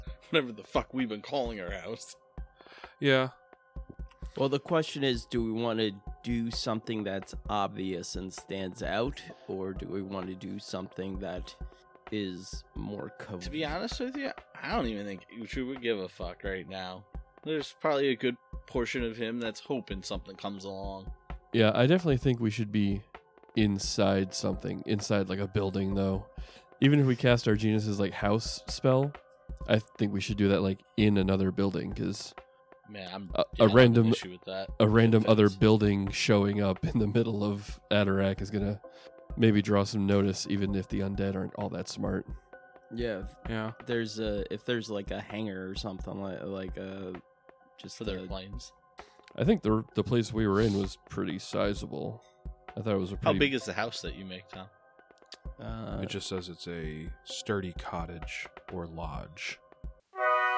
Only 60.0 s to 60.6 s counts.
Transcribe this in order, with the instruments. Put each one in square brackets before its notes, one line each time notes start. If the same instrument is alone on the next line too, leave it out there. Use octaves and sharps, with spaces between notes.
[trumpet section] F#4 B4 D#5 F#5